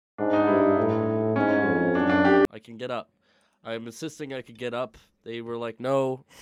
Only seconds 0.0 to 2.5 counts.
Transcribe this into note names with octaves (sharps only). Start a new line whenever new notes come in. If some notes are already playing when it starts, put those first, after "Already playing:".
G#2 D4
D#4
G2 E4
A2
G#2 C#4
F2
F#2 D4
D4
G4